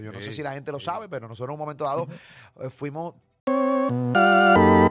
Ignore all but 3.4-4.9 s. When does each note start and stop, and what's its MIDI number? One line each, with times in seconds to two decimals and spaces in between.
3.47 3.89 60
3.47 3.89 73
3.89 4.14 47
4.15 4.55 55
4.15 4.55 65
4.15 4.55 74
4.15 4.55 77
4.15 4.55 78
4.15 4.55 89
4.56 4.87 42
4.56 4.87 58
4.56 4.87 63
4.56 4.87 67
4.56 4.87 69
4.56 4.87 83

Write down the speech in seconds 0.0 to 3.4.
Yo no sé si la gente lo sí. sabe, pero nosotros en un momento dado eh, fuimos